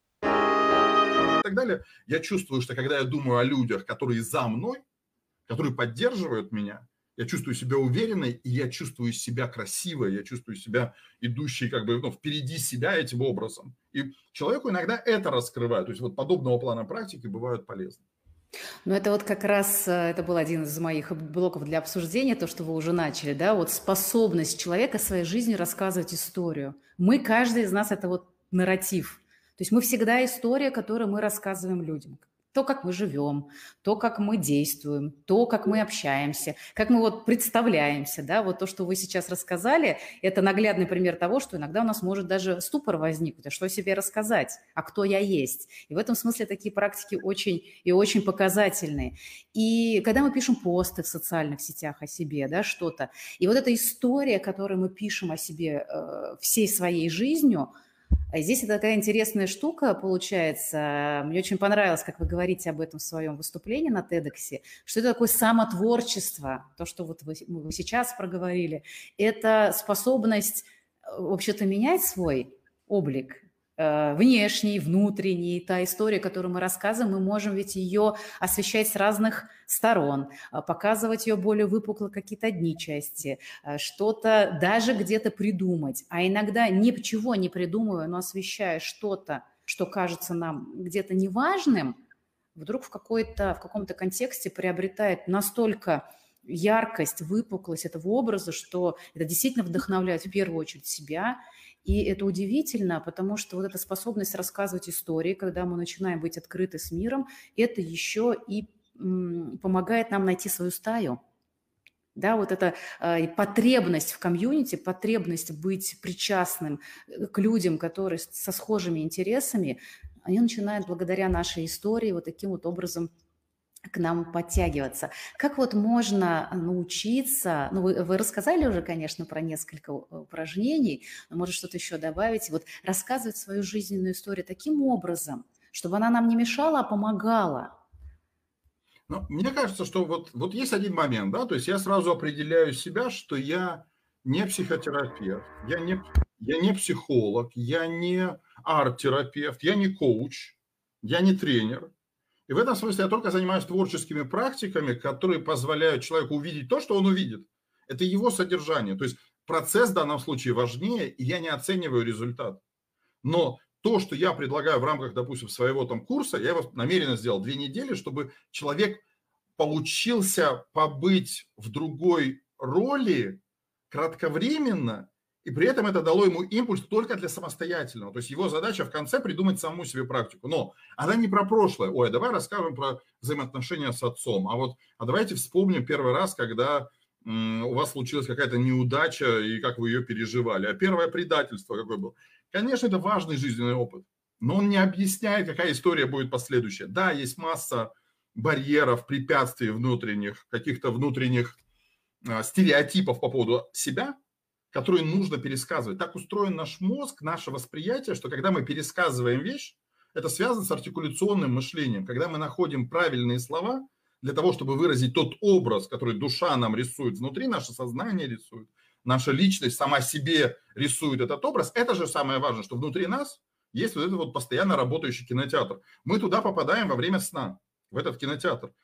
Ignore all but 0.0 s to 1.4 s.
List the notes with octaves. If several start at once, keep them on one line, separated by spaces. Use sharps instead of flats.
G#3 C#4 E4 G4 A#4 D#5
G#3 C#4 E4 G4 A#4
E3 A#3 C#4 E4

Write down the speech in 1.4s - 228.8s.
так далее. Я чувствую, что когда я думаю о людях, которые за мной, которые поддерживают меня, я чувствую себя уверенной, и я чувствую себя красивой, я чувствую себя идущей как бы ну, впереди себя этим образом. И человеку иногда это раскрывает. То есть вот подобного плана практики бывают полезны. Ну, это вот как раз, э, это был один из моих блоков для обсуждения, то, что вы уже начали, да, вот способность человека своей жизни рассказывать историю. Мы, каждый из нас, это вот нарратив. То есть мы всегда история, которую мы рассказываем людям то, как мы живем, то, как мы действуем, то, как мы общаемся, как мы вот представляемся, да, вот то, что вы сейчас рассказали, это наглядный пример того, что иногда у нас может даже ступор возникнуть, а что себе рассказать, а кто я есть. И в этом смысле такие практики очень и очень показательные. И когда мы пишем посты в социальных сетях о себе, да, что-то, и вот эта история, которую мы пишем о себе э, всей своей жизнью– здесь это такая интересная штука получается. Мне очень понравилось, как вы говорите об этом в своем выступлении на TEDx, что это такое самотворчество, то, что вот вы, вы сейчас проговорили, это способность э, вообще-то менять свой облик, внешний, внутренний, та история, которую мы рассказываем, мы можем ведь ее освещать с разных сторон, э, показывать ее более выпукло какие-то одни части, э, что-то даже где-то придумать. А иногда ничего не придумывая, но освещая что-то, что кажется нам где-то неважным, вдруг в, какой-то, в каком-то контексте приобретает настолько яркость, выпуклость этого образа, что это действительно вдохновляет в первую очередь себя и это удивительно, потому что вот эта способность рассказывать истории, когда мы начинаем быть открыты с миром, это еще и помогает нам найти свою стаю. Да, вот эта э, потребность в комьюнити, потребность быть причастным к людям, которые со схожими интересами, они начинают благодаря нашей истории вот таким вот образом к нам подтягиваться. Как вот можно научиться, ну вы, вы рассказали уже, конечно, про несколько упражнений, но может что-то еще добавить, вот рассказывать свою жизненную историю таким образом, чтобы она нам не мешала, а помогала. Ну, мне кажется, что вот, вот есть один момент, да, то есть я сразу определяю себя, что я не психотерапевт, я не, я не психолог, я не арт-терапевт, я не коуч, я не тренер, И в этом смысле я только занимаюсь творческими практиками, которые позволяют человеку увидеть то, что он увидит. Это его содержание. То есть процесс в данном случае важнее, и я не оцениваю результат. Но то, что я предлагаю в рамках, допустим, своего там курса, я его намеренно сделал две недели, чтобы человек получился побыть в другой роли кратковременно, и при этом это дало ему импульс только для самостоятельного. То есть его задача в конце придумать саму себе практику. Но она не про прошлое. Ой, давай расскажем про взаимоотношения с отцом. А вот, а давайте вспомним первый раз, когда у вас случилась какая-то неудача и как вы ее переживали. А первое предательство какое было. Конечно, это важный жизненный опыт, но он не объясняет, какая история будет последующая. Да, есть масса барьеров, препятствий внутренних, каких-то внутренних а, стереотипов по поводу себя, которые нужно пересказывать. Так устроен наш мозг, наше восприятие, что когда мы пересказываем вещь, это связано с артикуляционным мышлением. Когда мы находим правильные слова– для того, чтобы выразить тот образ, который душа нам рисует внутри, наше сознание рисует, наша личность сама себе рисует этот образ, это же самое важное, что внутри нас есть вот этот вот постоянно работающий кинотеатр. Мы туда попадаем во время сна, в этот кинотеатр.